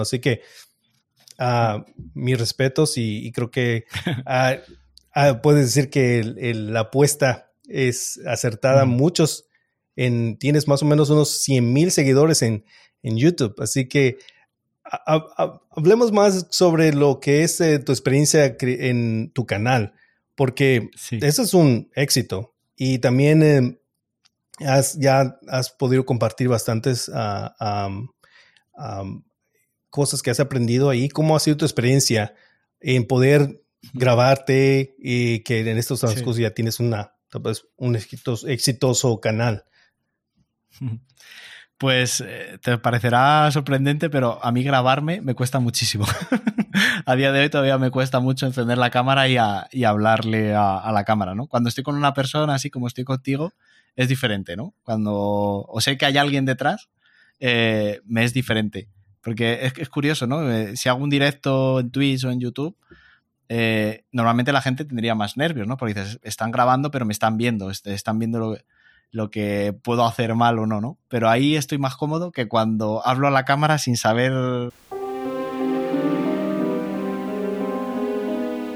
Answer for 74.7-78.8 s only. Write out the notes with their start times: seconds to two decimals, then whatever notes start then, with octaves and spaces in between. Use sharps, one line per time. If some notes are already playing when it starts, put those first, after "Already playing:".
74.91 C4 G4
75.25 D#3 C4
75.58 F3 G4
75.92 G3 D4
76.25 D#4
76.59 B3
76.94 C4
77.27 G#3
77.60 B3 C4
77.94 G#3
78.27 B3 D#4